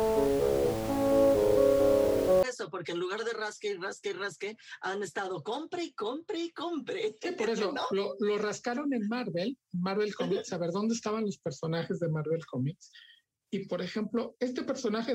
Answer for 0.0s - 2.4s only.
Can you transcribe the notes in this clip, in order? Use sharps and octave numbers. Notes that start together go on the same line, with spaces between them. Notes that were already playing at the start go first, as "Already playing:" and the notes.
Already playing: A3
C#3
C#2
A2
C#4
A2
G#2
C#4
G#2
F#2
F#3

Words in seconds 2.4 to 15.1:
eso porque en lugar de rasque, rasque, rasque, han estado compre y compre y compre. por eso lo, lo, rascaron en Marvel, Marvel Comics, a ver dónde estaban los personajes de Marvel Comics. Y por ejemplo, este personaje